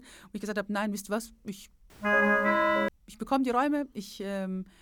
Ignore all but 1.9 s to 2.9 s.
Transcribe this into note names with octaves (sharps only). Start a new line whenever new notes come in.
G#3 G#4
C#3
G#3 G#4
G#3 E4
C#3